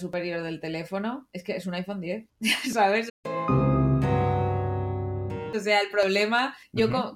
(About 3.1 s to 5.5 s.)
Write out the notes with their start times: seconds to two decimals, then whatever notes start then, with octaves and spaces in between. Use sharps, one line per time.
3.25 E3 C5
3.48 C#2 C3 D#6
4.02 G2 F#3 C4
5.30 D#3